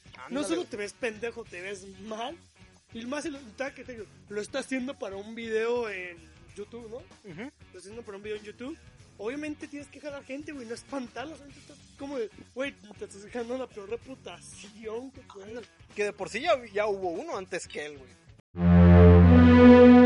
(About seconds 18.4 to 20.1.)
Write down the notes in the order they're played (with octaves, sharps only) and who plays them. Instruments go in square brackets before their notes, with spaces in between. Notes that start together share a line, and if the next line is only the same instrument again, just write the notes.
[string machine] F2
B3